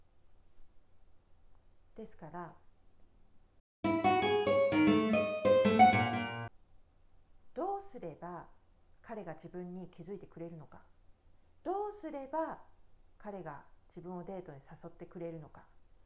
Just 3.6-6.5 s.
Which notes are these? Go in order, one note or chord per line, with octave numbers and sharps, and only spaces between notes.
E4
F#4
G#4
C#5
D#3
A3
D#5
C5
A3
F#5
A#2
A#2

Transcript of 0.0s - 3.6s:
ですから